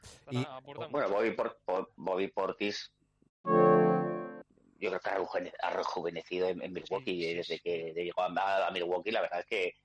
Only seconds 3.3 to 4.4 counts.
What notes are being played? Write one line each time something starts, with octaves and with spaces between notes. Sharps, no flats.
D3 F3 A3 C4 C#5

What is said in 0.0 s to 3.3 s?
Y- Bueno, mucho. Bobby, Por- Bobby Portis,